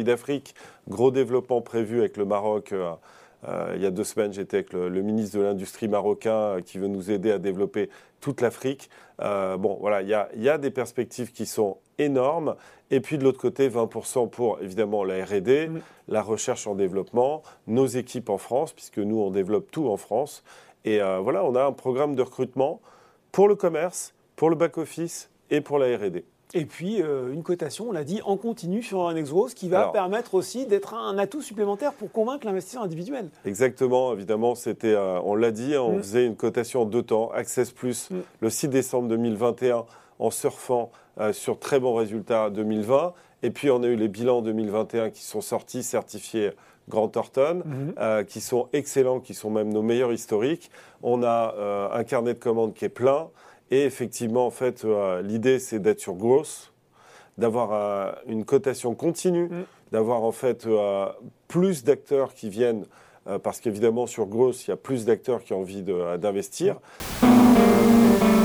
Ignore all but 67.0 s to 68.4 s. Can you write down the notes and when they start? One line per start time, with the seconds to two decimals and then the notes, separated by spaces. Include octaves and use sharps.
67.23 A#2 A3 B3
67.39 G3
67.55 G3 G#3 A#3
67.73 A#2
67.89 A#2
68.04 G3
68.21 G3 A3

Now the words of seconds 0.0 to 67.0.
d'Afrique. Gros développement prévu avec le Maroc. Euh, il y a deux semaines, j'étais avec le, ministre de l'Industrie marocain qui veut nous aider à développer toute l'Afrique. bon, voilà, il y a, y a, des perspectives qui sont énormes. Et puis de l'autre côté, 20% pour évidemment la R&D, la recherche en développement, nos équipes en France, puisque nous on développe tout en France. Et euh, voilà, on a un programme de recrutement pour le commerce, pour le back-office et pour la RD. Et puis euh, une cotation, on l'a dit, en continu sur un Exos qui va permettre aussi d'être un atout supplémentaire pour convaincre l'investisseur individuel. Exactement, évidemment, c'était, euh, on l'a dit, on mm. faisait une cotation en deux temps, Access Plus mm. le 6 décembre 2021 en surfant sur très bons résultats 2020. Et puis on a eu les bilans 2021 qui sont sortis, certifiés Grant Thornton, mhm. qui sont excellents, qui sont même nos meilleurs historiques. On a un carnet de commandes qui est plein. Et effectivement, en fait, l'idée, c'est d'être sur grosse, d'avoir une cotation continue, mm. d'avoir en fait plus d'acteurs qui viennent euh, parce qu'évidemment sur Gross, il y a plus d'acteurs qui ont envie euh, d'investir,